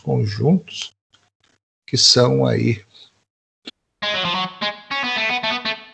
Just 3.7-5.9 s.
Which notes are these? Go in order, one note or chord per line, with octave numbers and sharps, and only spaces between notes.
G#3
F#3
F3
F#3
G#3
C#4
B3
A3
B3
A3
B3
A3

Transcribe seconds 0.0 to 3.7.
conjuntos que são aí